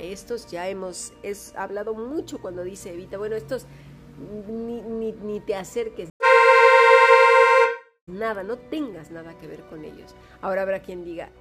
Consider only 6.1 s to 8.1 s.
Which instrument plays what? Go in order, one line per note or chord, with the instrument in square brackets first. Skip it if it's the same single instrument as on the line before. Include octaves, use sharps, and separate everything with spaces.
[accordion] A#4 C5